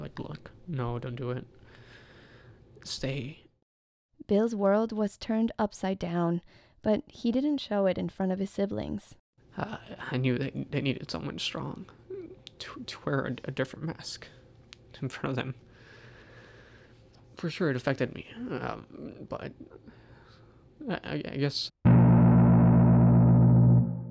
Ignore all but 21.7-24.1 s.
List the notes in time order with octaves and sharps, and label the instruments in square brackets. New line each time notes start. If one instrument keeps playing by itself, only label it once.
[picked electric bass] B2 F3 A#3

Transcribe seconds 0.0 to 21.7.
like look no don't do it stay Bill's world was turned upside down, but he didn't show it in front of his siblings. Uh, i knew they, they needed someone strong to, to wear a, a different mask in front of them for sure it affected me um, but I, I guess